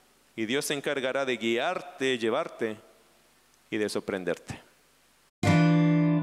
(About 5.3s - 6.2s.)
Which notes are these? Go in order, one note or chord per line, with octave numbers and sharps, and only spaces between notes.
E3 D4 F4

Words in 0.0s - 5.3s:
y Dios se encargará de guiarte, llevarte y de sorprenderte.